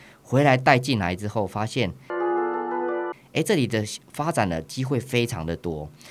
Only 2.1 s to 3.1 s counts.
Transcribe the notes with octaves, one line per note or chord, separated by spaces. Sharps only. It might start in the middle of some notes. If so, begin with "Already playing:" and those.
Already playing: F3 F4 B4 D5
G#4
B3
A4
B3 A4
B4
B3
D5